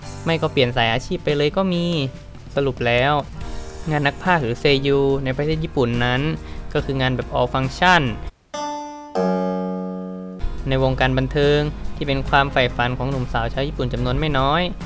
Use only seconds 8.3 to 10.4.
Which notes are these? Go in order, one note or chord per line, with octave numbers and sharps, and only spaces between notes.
D4
F#2